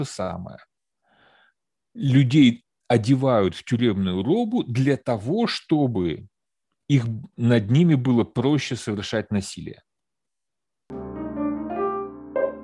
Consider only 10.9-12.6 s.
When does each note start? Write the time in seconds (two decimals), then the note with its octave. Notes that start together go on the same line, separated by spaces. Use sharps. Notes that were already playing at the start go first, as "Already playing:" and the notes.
Already playing: D2 C3 G3
11.16 D#4
11.36 D4
11.56 D#4
11.70 F4
11.76 G4
12.36 C5